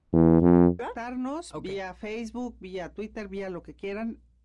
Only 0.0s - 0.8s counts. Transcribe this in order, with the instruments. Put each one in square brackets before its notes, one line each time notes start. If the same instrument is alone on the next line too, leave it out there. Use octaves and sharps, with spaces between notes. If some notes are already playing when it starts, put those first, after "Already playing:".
[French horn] E2
F2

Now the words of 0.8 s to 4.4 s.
Contactarnos vía Facebook, vía Twitter, vía lo que quieran.